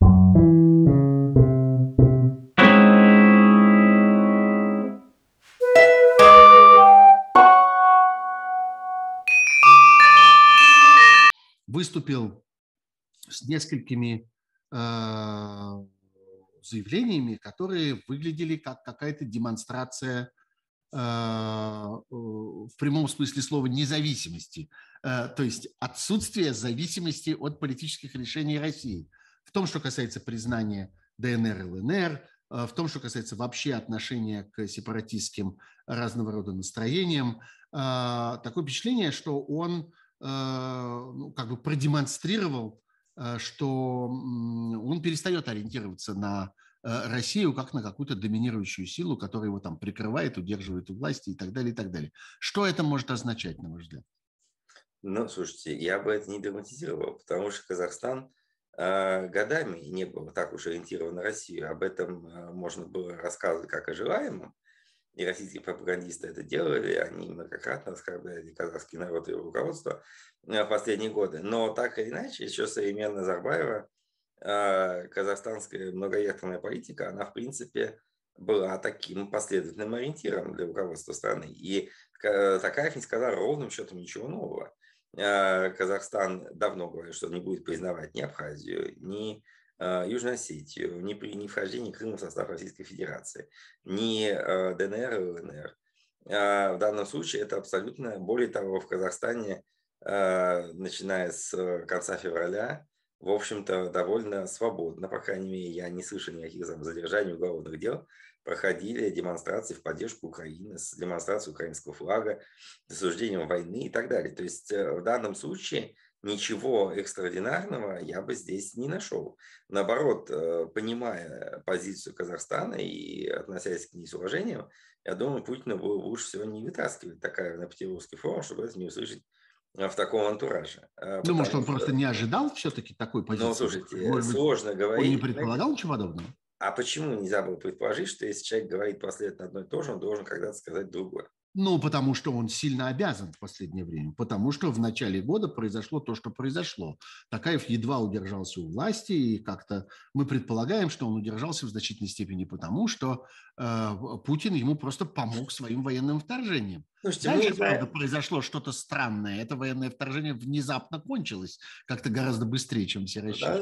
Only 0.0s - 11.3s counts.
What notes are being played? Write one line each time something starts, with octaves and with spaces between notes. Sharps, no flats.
F#2
E3
C#3
C3
C3
G#3 C4 C#4 D#4 E4 F#4
B4
E5
G#3 G#4 D6
G5
F#5 C#6
D#7
D7
D6
A6
G7
E7
D6
A#6
A6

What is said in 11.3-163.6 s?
Выступил с несколькими заявлениями, которые выглядели как какая-то демонстрация в прямом смысле слова независимости, то есть отсутствие зависимости от политических решений России– в том, что касается признания ДНР и ЛНР, э, в том, что касается вообще отношения к сепаратистским разного рода настроениям. Э, такое впечатление, что он э, ну, как бы продемонстрировал, что он перестает ориентироваться на Россию как на какую-то доминирующую силу, которая его там прикрывает, удерживает у власти и так далее, и так далее. Что это может означать, на ваш взгляд? Ну, слушайте, я бы это не драматизировал, потому что Казахстан а, годами не был так уж ориентирован на Россию. Об этом а, можно было рассказывать как о желаемом, и российские пропагандисты это делали, они многократно оскорбляли казахский народ и его руководство в последние годы. Но так или иначе, еще современная Назарбаева, казахстанская многоякторная политика, она в принципе была таким последовательным ориентиром для руководства страны. И Такаев не сказал ровным счетом ничего нового. Казахстан давно говорит, что не будет признавать ни Абхазию, ни Южную Осетию, ни при ни вхождении Крыма в состав Российской Федерации, ни ДНР и ЛНР. В данном случае это абсолютно, более того, в Казахстане, начиная с конца февраля, в общем-то, довольно свободно, по крайней мере, я не слышал никаких там, задержаний уголовных дел, проходили демонстрации в поддержку Украины, с демонстрацией украинского флага, с осуждением войны и так далее. То есть э, в данном случае ничего экстраординарного я бы здесь не нашел. Наоборот, э, понимая позицию Казахстана и относясь к ней с уважением, я думаю, Путина было бы лучше всего не вытаскивать такая на Петербургский форум, чтобы это не услышать Э, в таком антураже. Э, ну, может, он что... просто не ожидал все-таки такой позиции? Ну, слушайте, может сложно быть, говорить. Он не предполагал ничего подобного? А почему нельзя было предположить, что если человек говорит последовательно одно и то же, он должен когда-то сказать другое? Ну, потому что он сильно обязан в последнее время. Потому что в начале года произошло то, что произошло. Такаев едва удержался у власти, и как-то мы предполагаем, что он удержался в значительной степени потому, что э, Путин ему просто помог своим военным вторжением. Слушайте, Дальше, правда, произошло что-то странное. Это военное вторжение внезапно кончилось как-то гораздо быстрее, чем все рассчитывали.